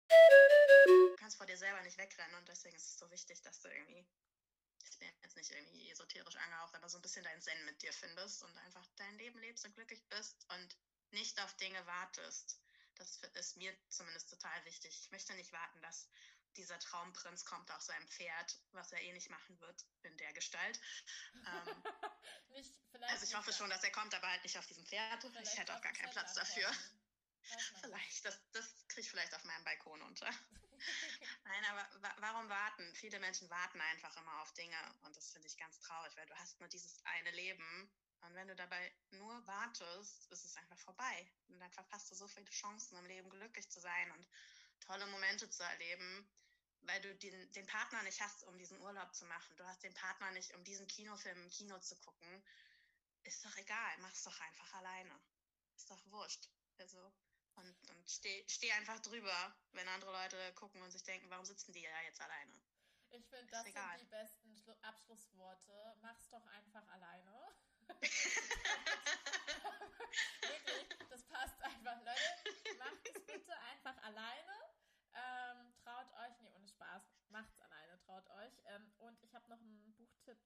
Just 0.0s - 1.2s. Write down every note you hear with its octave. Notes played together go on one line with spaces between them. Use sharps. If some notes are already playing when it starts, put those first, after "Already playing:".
E5
C#5
D5
C#5
F#4